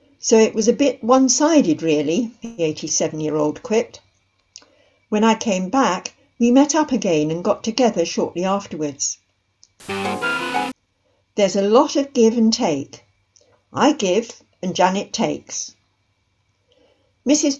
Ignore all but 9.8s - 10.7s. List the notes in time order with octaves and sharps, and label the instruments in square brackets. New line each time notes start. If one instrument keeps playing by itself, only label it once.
[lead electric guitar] G2 [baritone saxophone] G4
[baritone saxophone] A#2 [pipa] G#4 C5 F#5
[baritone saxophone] E3 [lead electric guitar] C4 B4 [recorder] F6
[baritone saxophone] F4 [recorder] F#6
[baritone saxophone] G#2 [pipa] F#5 G#5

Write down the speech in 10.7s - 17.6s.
There's a lot of give and take. I give and Janet takes. Mrs.